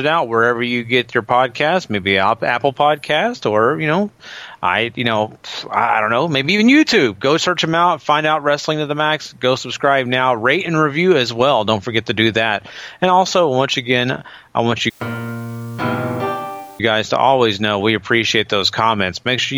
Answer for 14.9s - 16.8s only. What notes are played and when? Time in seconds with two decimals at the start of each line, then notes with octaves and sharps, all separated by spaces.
15.01 A#2
15.79 D#2 G#2 B2 E3 F3
16.20 D4 G4